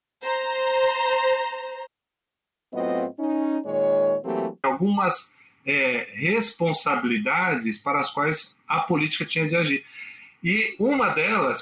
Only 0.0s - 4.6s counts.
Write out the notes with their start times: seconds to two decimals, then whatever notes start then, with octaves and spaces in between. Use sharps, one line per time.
0.23 C5 A#5
2.73 A2 F#3 B3 C4 F4 D#5
3.19 C#4 D#4
3.66 A#2 D#3 G#3 C#5
4.24 E3 F#3 A3 A#3 C4 G4